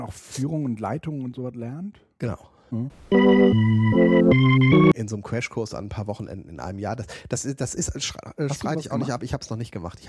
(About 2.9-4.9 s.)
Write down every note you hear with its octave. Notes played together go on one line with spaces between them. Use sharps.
G3 B3 B5
A2
F3 A3 C4
C3 C6
C6
D#3 F#3 C#6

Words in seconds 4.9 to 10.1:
In so einem Crashkurs an ein paar Wochenenden in einem Jahr. Das, das, ist- das ist, äh, du streite ich auch nicht ab. Ich habe es noch nicht gemacht. Ich